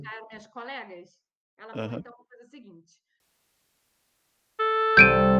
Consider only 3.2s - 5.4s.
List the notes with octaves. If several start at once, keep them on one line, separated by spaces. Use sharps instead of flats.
A4
C2 C3 G6 D7 D#7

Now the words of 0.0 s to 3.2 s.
minhas colegas. Ela falou: Aham. então, vou fazer o seguinte: